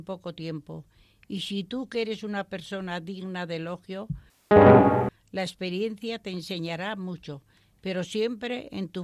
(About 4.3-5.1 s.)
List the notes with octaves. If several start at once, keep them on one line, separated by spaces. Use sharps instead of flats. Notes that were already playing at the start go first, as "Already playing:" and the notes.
G2 B2 G#3 C#4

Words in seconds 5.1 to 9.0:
la experiencia te enseñará mucho, pero siempre en tu